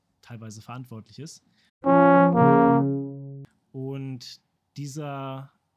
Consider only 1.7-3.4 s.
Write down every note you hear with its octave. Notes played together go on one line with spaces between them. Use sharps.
F3 C#4
C#3 A#3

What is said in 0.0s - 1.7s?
teilweise verantwortlich ist.